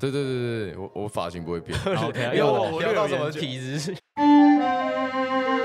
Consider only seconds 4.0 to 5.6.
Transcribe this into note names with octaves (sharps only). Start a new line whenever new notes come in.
D4 A5
G5
C4 F#5
D#5
C5
A#4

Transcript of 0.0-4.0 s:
对对对对对，我我发型不会变。OK， 因为因为我我到什么体质？